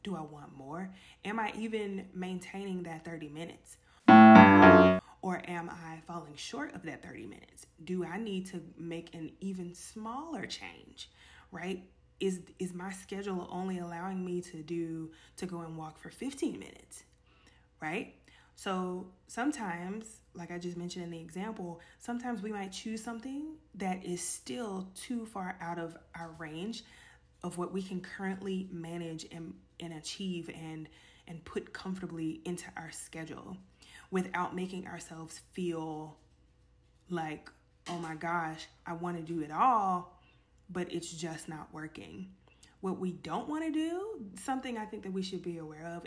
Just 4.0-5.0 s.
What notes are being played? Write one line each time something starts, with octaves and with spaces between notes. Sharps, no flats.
A2 A3
G2
D4 F4 A4
F#2